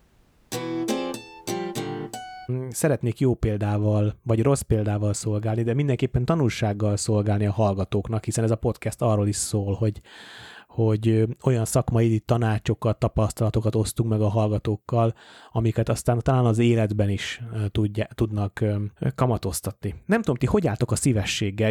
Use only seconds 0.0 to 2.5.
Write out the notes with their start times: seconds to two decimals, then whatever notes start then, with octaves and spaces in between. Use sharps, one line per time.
0.52 B2 E3 B3 E4
0.88 F3 C4 G#4 A4 C5 D5
1.14 A5
1.47 F3 G3 G4
1.75 A#2 D3 D#3 G3
2.13 F#5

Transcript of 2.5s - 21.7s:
szeretnék jó példával, vagy rossz példával szolgálni, de mindenképpen tanulsággal szolgálni a hallgatóknak, hiszen ez a podcast arról is szól, hogy hogy olyan szakmai tanácsokat, tapasztalatokat osztunk meg a hallgatókkal, amiket aztán talán az életben is tudja, tudnak kamatoztatni. Nem tudom, ti hogy álltok a szívességgel?